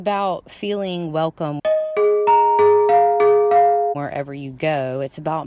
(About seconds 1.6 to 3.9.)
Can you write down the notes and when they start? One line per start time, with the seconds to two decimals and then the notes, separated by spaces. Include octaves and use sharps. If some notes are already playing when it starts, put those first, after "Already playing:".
1.65 D#5
1.97 G#4
2.27 A#5
2.59 G#4
2.89 F5
3.20 G#4
3.51 F5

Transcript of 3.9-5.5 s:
wherever you go. It's about